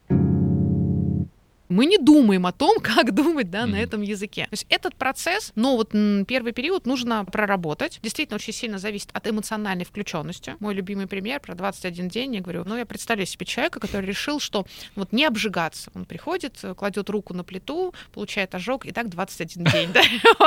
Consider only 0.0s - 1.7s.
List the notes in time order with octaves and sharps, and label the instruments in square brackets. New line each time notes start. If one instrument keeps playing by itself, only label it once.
[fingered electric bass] F2 G#2 C#3 F#3